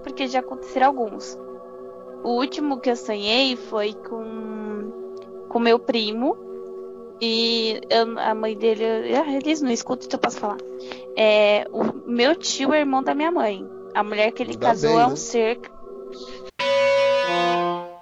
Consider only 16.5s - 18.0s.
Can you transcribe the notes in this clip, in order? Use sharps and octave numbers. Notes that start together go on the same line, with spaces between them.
B3 C#5
F3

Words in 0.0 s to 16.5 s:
porque já aconteceram alguns. O último que eu sonhei foi com com meu primo e eu- a mãe dele, ah, eles não escutam, então eu posso falar. É, o meu tio é irmão da minha mãe. A mulher que ele Ainda casou bem, é um né? ser